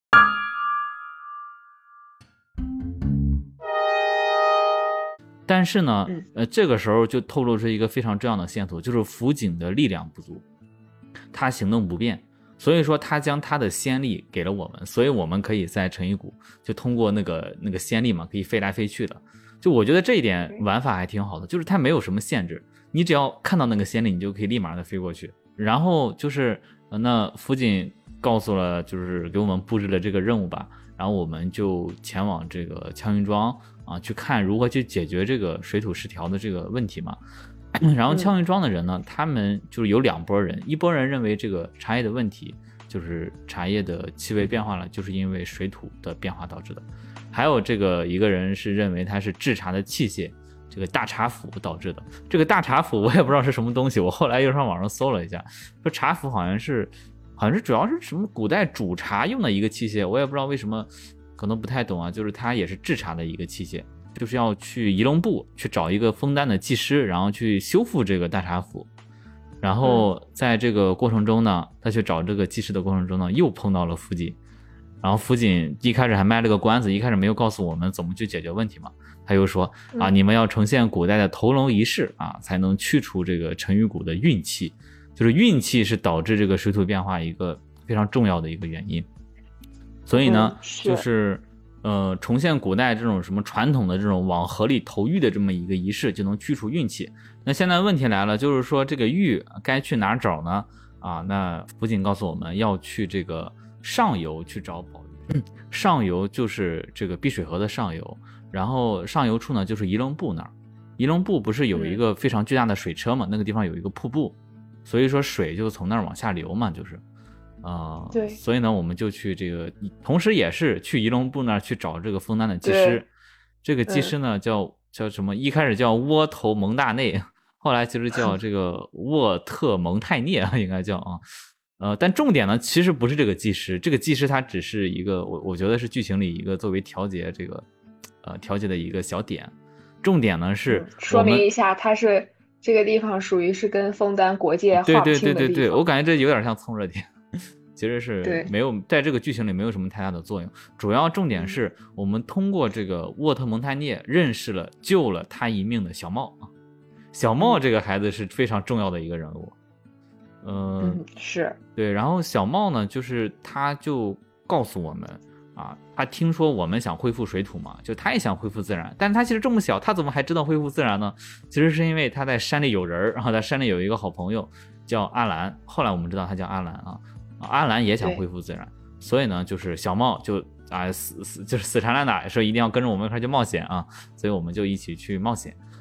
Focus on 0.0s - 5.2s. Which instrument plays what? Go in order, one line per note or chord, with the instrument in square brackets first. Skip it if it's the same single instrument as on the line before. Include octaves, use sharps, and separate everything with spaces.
[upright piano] D6 D#6 F6 G#6
[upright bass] C4
F2
C#2
[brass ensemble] G4 G#4 A#4 D#5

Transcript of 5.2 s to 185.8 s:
但是呢，呃，这个时候就透露出一个非常重要的线索，就是福锦的力量不足，他行动不便。所以说，他将他的先例给了我们，所以我们可以在成玉谷就通过那个那个先例嘛，可以飞来飞去的。就我觉得这一点玩法还挺好的，就是它没有什么限制，你只要看到那个先例，你就可以立马的飞过去。然后就是那福锦告诉了，就是给我们布置了这个任务吧，然后我们就前往这个枪云庄啊，去看如何去解决这个水土失调的这个问题嘛。然后羌云庄的人呢，他们就是有两拨人，一拨人认为这个茶叶的问题就是茶叶的气味变化了，就是因为水土的变化导致的；还有这个一个人是认为它是制茶的器械，这个大茶釜导致的。这个大茶釜我也不知道是什么东西，我后来又上网上搜了一下，说茶釜好像是好像是主要是什么古代煮茶用的一个器械，我也不知道为什么，可能不太懂啊，就是它也是制茶的一个器械。就是要去仪龙部去找一个枫丹的技师，然后去修复这个大茶釜。然后在这个过程中呢，他去找这个技师的过程中呢，又碰到了福锦。然后福锦一开始还卖了个关子，一开始没有告诉我们怎么去解决问题嘛。他又说啊，你们要呈现古代的投龙仪式啊，才能去除这个沉鱼谷的运气，就是运气是导致这个水土变化一个非常重要的一个原因。所以呢，就是呃，重现古代这种什么传统的这种往河里投玉的这么一个仪式，就能去除运气。那现在问题来了，就是说这个玉该去哪儿找呢？啊，那辅警告诉我们要去这个上游去找宝玉。上游就是这个碧水河的上游，然后上游处呢就是仪龙部那儿。仪龙部不是有一个非常巨大的水车嘛？那个地方有一个瀑布，所以说水就从那儿往下流嘛，就是。啊，对，所以呢，我们就去这个，同时也是去仪龙部那儿去找这个枫丹的技师。这个技师呢，叫叫什么？一开始叫窝头蒙大内，后来其实叫这个 沃特蒙泰涅，应该叫啊。呃，但重点呢，其实不是这个技师，这个技师他只是一个，我我觉得是剧情里一个作为调节这个，呃，调节的一个小点。重点呢是说明一下，他是这个地方属于是跟枫丹国界划清的对对对对对，我感觉这有点像蹭热点。其实是没有在这个剧情里没有什么太大的作用，主要重点是我们通过这个沃特蒙泰涅认识了救了他一命的小茂啊，小茂这个孩子是非常重要的一个人物，嗯，是。对，然后小茂呢，就是他就告诉我们啊，他听说我们想恢复水土嘛，就他也想恢复自然，但是他其实这么小，他怎么还知道恢复自然呢？其实是因为他在山里有人儿，然后在山里有一个好朋友叫阿兰，后来我们知道他叫阿兰啊。阿兰也想恢复自然，所以呢，就是小茂就啊死死就是死缠烂打，说一定要跟着我们一块去冒险啊，所以我们就一起去冒险。